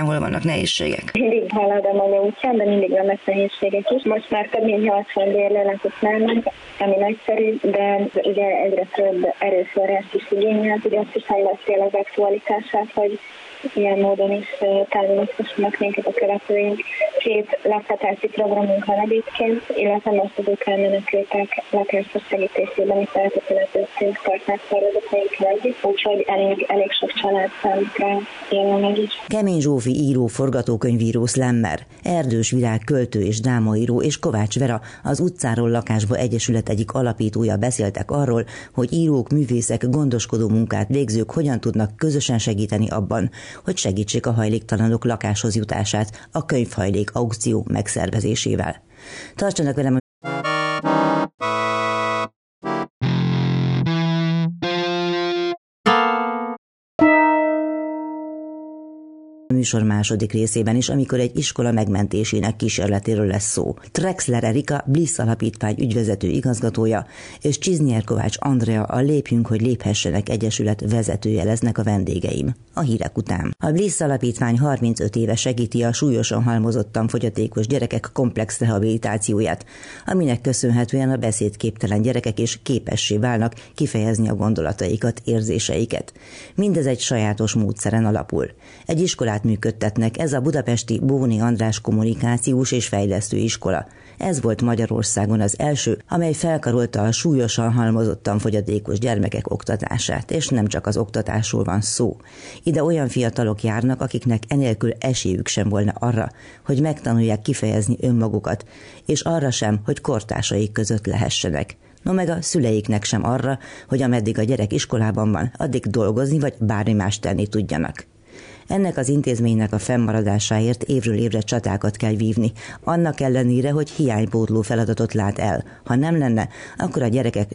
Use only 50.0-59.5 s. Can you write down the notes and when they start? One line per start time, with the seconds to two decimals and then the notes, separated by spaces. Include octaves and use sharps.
50.25 C#3 E3 F5
50.44 D#3 D5 D#5 C#6 F6
50.84 D#3 E3 G3 C#4 D#4
51.41 A2 B4 E5 C#6 D#6
52.64 D3 F#3 A#3 E4 G4
53.02 C3 F3
53.86 E3
54.63 F4 C5
55.86 A#3 B3 A4 F5
56.99 D#4 E5